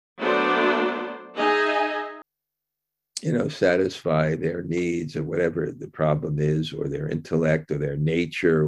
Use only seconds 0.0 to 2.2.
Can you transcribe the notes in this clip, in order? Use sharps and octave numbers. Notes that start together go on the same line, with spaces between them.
F#3 A3 B3 D4 C5 D5
D#4 G#4 D#5 E5 G#5